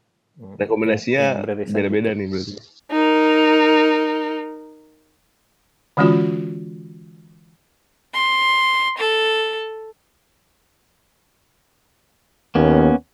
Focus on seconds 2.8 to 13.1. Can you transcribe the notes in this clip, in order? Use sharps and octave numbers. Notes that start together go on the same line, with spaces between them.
D#4 A#4
D3 E3 G#3 C#4 F4 F#4
C6
A4
D#2 A#3 B3 C#4